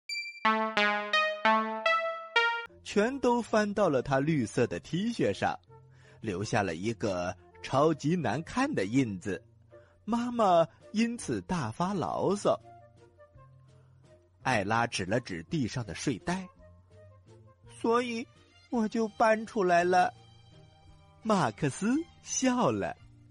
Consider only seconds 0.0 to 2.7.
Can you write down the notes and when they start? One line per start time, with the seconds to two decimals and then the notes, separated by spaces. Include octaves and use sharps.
0.09 D7
0.45 A3
0.77 G#3
1.13 D#5
1.45 A3
1.86 E5
2.36 A#4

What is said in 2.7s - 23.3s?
全都翻到了他绿色的 T 恤上，留下了一个。超级难看的印子，妈妈因此大发牢骚。艾拉指了指地上的睡袋，所以我就搬出来了。马克思笑了，